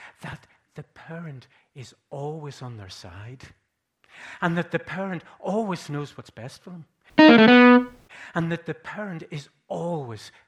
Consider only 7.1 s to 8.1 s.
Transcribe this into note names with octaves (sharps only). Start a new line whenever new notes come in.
D#4
A#3
A3
B3